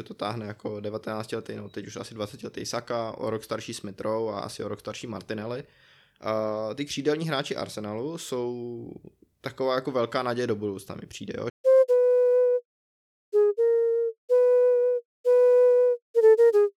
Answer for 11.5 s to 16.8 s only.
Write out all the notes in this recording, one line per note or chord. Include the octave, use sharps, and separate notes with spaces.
C5
B4
G#4
A#4
B4
B4
A#4
A4
A#4
G#4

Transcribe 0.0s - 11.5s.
to táhne jako 19 letý, no teď už asi 20 letý Saka, o rok starší Smith Rowe a asi o rok starší Martinelli. Uh, ty křídelní hráči Arsenalu jsou taková jako velká naděje do budoucna mi přijde, jo?